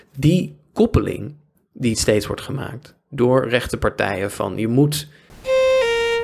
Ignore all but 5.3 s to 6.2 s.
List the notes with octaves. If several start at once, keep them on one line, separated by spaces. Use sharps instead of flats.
C5
A#4